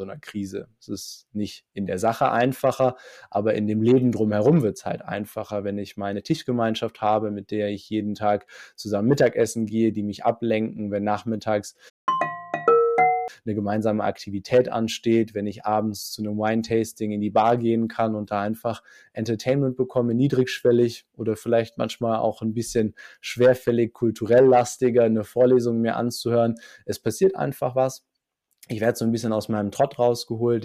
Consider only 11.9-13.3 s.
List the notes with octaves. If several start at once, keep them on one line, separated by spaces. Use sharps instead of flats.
C6
F5
F5
A#4
F#5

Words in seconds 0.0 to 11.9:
so einer Krise? Es ist nicht in der Sache einfacher, aber in dem Leben drumherum wird es halt einfacher, wenn ich meine Tischgemeinschaft habe, mit der ich jeden Tag zusammen Mittagessen gehe, die mich ablenken, wenn nachmittags